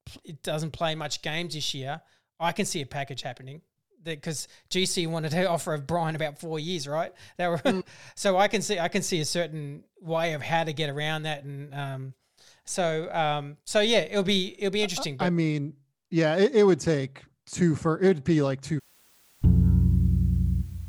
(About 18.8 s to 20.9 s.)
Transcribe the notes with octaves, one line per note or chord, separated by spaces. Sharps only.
B1 F2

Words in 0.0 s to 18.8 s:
it doesn't play much games this year, I can see a package happening because GC wanted to offer of Bryan about four years, right? That were, mm. so I can see I can see a certain way of how to get around that, and um, so um, so yeah, it'll be it'll be interesting. But, I mean, yeah, it, it would take two for it would be like two